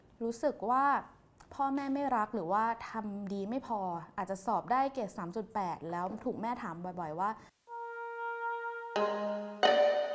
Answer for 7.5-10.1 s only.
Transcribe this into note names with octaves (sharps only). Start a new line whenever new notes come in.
A#4
G#3
D5 D#5 F#5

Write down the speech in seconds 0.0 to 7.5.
รู้สึกว่าพ่อแม่ไม่รักหรือว่าทำดีไม่พออาจจะสอบได้เกรด 3.8 แล้วถูกแม่ถามบ่อยๆ ว่า